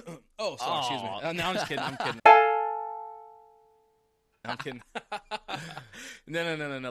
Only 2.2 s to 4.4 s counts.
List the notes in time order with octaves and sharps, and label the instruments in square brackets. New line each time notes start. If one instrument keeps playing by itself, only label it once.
[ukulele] A4 F5 G#5 A5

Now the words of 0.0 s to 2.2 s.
oh, sorry. Excuse me. Aw. Uh, no, I'm just kidding. I'm kidding.